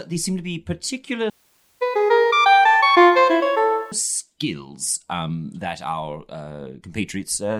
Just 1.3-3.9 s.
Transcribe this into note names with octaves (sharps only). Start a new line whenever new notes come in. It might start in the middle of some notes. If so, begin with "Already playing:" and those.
B4
G#4
A#4
D6
G5
A5
C#6
F4
C5
E4
C#5
A4